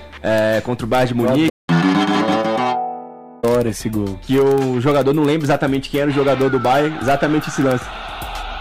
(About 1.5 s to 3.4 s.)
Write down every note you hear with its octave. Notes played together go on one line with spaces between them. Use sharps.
E2
F#2
G2
G2
B2
A2
G2
A2
A2
B2